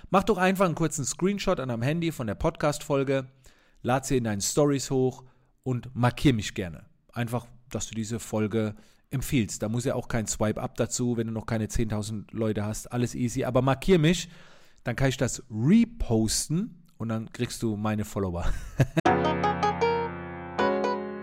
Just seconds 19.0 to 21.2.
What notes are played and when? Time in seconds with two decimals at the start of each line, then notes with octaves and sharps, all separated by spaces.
19.05 F2 C#3 F3 F#3 B3
19.25 D#4
19.43 G#4
19.63 G#4
19.81 A#4
20.58 G#3 C#4 F#4 B4
20.84 B4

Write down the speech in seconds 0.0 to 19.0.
Mach doch einfach einen kurzen Screenshot an deinem Handy von der Podcast-Folge, lad sie in deinen Stories hoch und markier mich gerne. Einfach, dass du diese Folge empfiehlst. Da muss ja auch kein Swipe-Up dazu, wenn du noch keine 10.000 Leute hast. Alles easy. Aber markier mich, dann kann ich das reposten und dann kriegst du meine Follower.